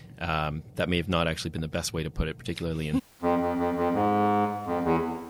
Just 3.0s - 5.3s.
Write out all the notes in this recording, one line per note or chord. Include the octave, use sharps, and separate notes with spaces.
F2
F2
F2
F2
G#2
F2
E2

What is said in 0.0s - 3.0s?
Um, that may have not actually been the best way to put it, particularly in